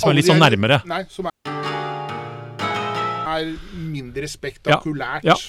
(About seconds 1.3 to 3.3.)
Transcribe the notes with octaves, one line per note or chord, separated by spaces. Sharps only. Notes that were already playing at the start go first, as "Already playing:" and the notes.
D3 G4
F#4 G#4 A#4 F5
A#2
A#2 F3 G#3 E4 F#5
C5 D#5
F3 A#4 E5